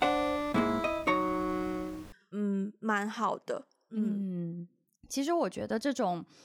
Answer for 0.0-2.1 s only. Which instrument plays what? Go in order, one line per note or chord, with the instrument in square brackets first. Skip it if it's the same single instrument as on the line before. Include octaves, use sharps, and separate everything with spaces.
[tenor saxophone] D4 [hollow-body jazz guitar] C5 F#5
[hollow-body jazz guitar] G#2 G#3 A#3 [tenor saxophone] E4
[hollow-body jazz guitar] D#5
[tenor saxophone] F#3 [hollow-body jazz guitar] D#4 C#5 A#5